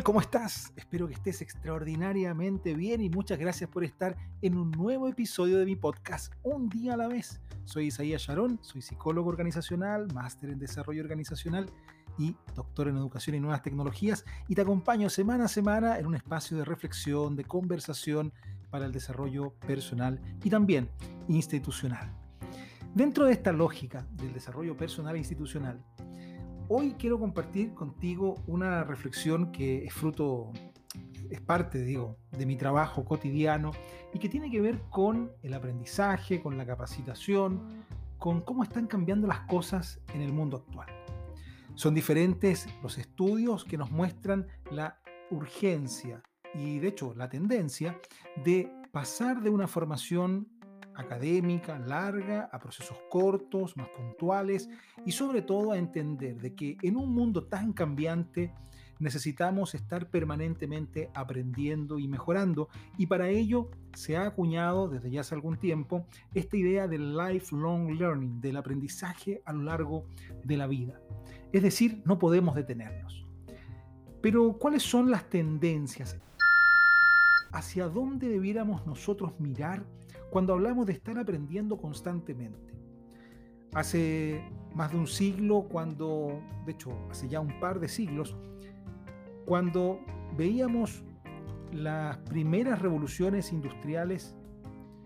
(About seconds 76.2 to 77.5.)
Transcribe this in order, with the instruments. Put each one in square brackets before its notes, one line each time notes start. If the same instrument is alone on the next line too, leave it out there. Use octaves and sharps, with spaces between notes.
[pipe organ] F6 A6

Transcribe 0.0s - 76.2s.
¿Cómo estás? Espero que estés extraordinariamente bien y muchas gracias por estar en un nuevo episodio de mi podcast Un día a la vez. Soy Isaías Sharon, soy psicólogo organizacional, máster en desarrollo organizacional y doctor en educación y nuevas tecnologías y te acompaño semana a semana en un espacio de reflexión, de conversación para el desarrollo personal y también institucional. Dentro de esta lógica del desarrollo personal e institucional, Hoy quiero compartir contigo una reflexión que es fruto, es parte, digo, de mi trabajo cotidiano y que tiene que ver con el aprendizaje, con la capacitación, con cómo están cambiando las cosas en el mundo actual. Son diferentes los estudios que nos muestran la urgencia y de hecho la tendencia de pasar de una formación académica, larga, a procesos cortos, más puntuales y sobre todo a entender de que en un mundo tan cambiante necesitamos estar permanentemente aprendiendo y mejorando y para ello se ha acuñado desde ya hace algún tiempo esta idea del lifelong learning, del aprendizaje a lo largo de la vida. Es decir, no podemos detenernos. Pero ¿cuáles son las tendencias?